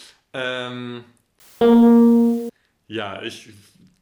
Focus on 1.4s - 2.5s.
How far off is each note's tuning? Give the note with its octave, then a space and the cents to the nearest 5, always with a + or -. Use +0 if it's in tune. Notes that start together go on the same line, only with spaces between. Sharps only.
A#3 +5